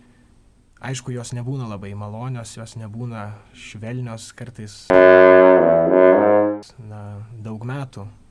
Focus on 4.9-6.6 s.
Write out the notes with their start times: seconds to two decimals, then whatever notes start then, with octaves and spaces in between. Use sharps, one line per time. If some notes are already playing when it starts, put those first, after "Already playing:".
Already playing: F#2
5.60 E2
5.88 F#2
6.16 G#2